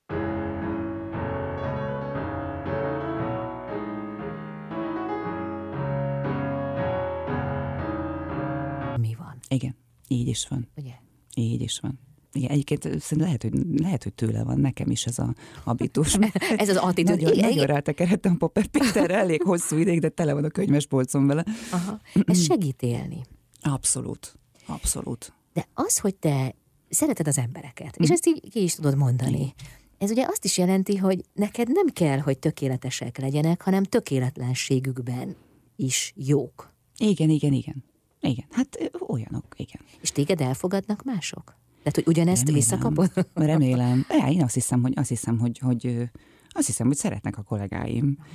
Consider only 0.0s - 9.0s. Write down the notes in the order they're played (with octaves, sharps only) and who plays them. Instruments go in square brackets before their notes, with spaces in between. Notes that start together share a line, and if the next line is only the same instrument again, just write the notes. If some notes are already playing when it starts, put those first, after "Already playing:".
[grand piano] F#1 E2 C#3 E3 G#3
G#1 F#2 E3
F#1 E2 B2 F#3 A3
C#5
C#2 B2 A3 D#5
C#5
B4
C#4
F#1 E2 C#3 D#4
E2 C#3 F#3 A3 C#4
D#4
E4
B1 B2 F#3 B3
A1 A2 G#3 D#4
D#2 D#3 G#3
A1 A2 E3 E4
D#4
F#4
G#4
F#2 E3 G#3
C#2 C#3 F#3
F#2 C#3 G#3 B3 C#4
E2 B2 F#3 B3
F#1 E2 C#3 G#3 B3
E1 E2 C#3 E3 D#4
E1 D#2 C#3
B2 C#4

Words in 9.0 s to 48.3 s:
mi van? Igen, így is van. Ugye? Így is van. Igen, egyébként szerintem lehet, hogy, lehet, hogy tőle van nekem is ez a habitus. ez az attitűd. Nagyon, igen, nagyon rátekeredtem Popper Péterre elég hosszú ideig, de tele van a könyvespolcom vele. Aha. Ez segít élni. Abszolút. Abszolút. De az, hogy te szereted az embereket, és mhm. ezt így ki is tudod mondani, ez ugye azt is jelenti, hogy neked nem kell, hogy tökéletesek legyenek, hanem tökéletlenségükben is jók. Igen, igen, igen. Igen, hát olyanok, igen. És téged elfogadnak mások? Tehát, hogy ugyanezt remélem, visszakapod? Remélem. Ja, én azt hiszem, hogy, azt hiszem, hogy, hogy azt hiszem, hogy szeretnek a kollégáim.